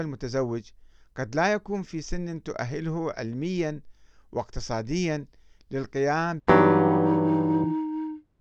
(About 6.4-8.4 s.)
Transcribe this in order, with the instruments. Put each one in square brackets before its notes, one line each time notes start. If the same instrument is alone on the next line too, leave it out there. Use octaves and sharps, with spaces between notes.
[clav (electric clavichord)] G2 F#3 [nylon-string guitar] E3 B3 G4 [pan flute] D#4